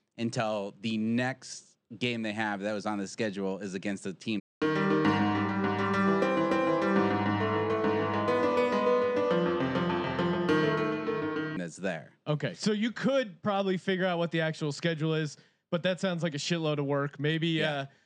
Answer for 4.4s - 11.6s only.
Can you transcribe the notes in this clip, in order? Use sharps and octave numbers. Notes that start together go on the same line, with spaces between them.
D#3
G3
D#3
G#2
G#2
G3
G3
G#2
G3
G3
E3
C4
E3
C4
E3
G3
G#2
G#2
G#2
A3
E3
A3
G#2
E3
G#3
B3
D4
B3
G#3
B3
B3
D4
F3
F2
C3
F3
F2
C3
F3
F3
D#3
A3
A3
A3
D#3
D#3
D#3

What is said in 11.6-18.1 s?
that's there. Okay, so you could probably figure out what the actual schedule is, but that sounds like a shitload of work. Maybe, Yeah. uh,